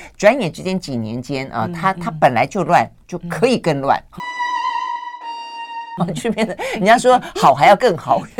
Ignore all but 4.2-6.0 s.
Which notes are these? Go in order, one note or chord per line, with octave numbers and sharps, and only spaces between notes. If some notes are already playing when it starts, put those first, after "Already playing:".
Already playing: B5
A#5